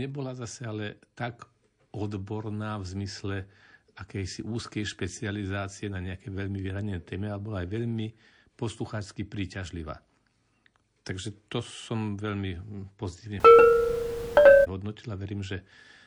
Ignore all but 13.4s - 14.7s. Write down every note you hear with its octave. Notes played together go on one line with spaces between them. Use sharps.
A#4
B4
D5
C#5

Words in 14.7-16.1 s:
hodnotil a verím, že